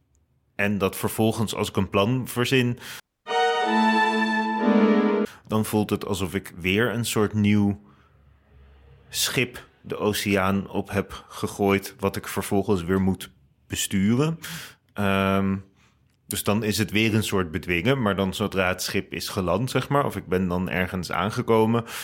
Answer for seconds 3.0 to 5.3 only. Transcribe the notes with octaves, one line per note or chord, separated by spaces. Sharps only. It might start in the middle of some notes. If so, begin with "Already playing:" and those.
A#4 D#5 F#5 A#5
A3 E4 A5
G#3 A3 B3 D4 E4 A#4